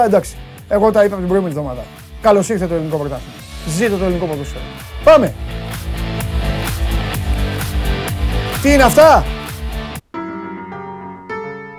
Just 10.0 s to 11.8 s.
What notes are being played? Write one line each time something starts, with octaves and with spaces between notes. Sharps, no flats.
F#2 E4
G3
F#2
F#2
C#3 G4
F#2
F#2
F#2
G3 A4
C#3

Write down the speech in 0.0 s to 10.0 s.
εντάξει, εγώ τα είπα την προηγούμενη εβδομάδα. Καλώς ήρθε το ελληνικό πρωτάθλημα. Ζήτω το ελληνικό ποδοσφαίρο. Πάμε! Τι είναι αυτά;